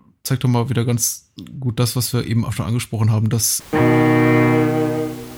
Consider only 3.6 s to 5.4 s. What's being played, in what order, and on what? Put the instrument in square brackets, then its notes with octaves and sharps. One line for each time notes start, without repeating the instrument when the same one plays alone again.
[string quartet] B2 [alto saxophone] D#3